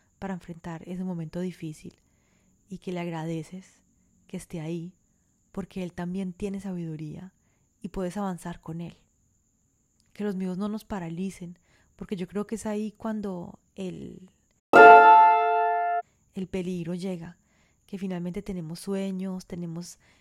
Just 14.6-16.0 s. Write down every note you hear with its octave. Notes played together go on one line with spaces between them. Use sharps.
A4 F5 E6